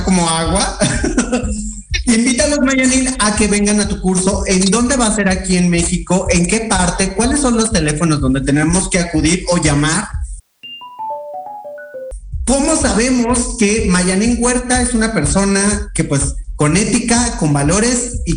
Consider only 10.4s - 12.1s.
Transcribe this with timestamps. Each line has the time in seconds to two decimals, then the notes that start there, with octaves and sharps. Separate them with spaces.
10.63 F7
10.81 B5
10.99 A5
11.10 D5
11.34 F#5
11.46 G#5
11.64 D5
11.78 F#6
11.94 C5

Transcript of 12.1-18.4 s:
¿Cómo sabemos que Mayanin Huerta es una persona que pues con ética, con valores y